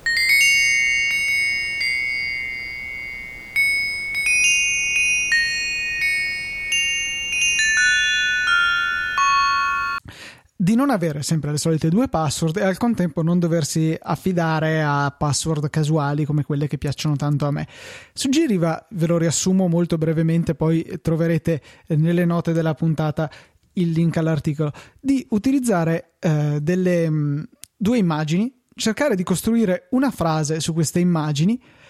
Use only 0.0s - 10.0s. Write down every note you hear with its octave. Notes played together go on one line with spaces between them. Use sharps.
A#6
C7
C#7
F7
C#7
C#7
C7
C#7
C#7
D#7
F7
D#7
A#6
C#7
F7
D#7
F7
A6
F#6
F6
C#6